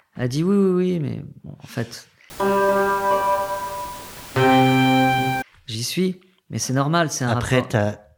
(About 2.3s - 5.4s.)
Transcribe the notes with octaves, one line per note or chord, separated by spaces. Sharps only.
G3
G3
D5
C3 C4 G5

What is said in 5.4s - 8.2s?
j'y suis. Mais c'est normal, c'est un Après, rapport.